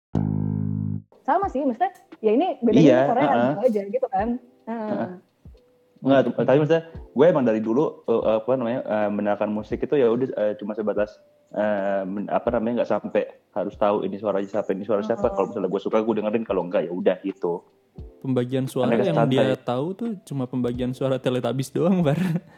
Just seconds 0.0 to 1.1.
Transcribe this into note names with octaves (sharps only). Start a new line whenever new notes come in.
G#1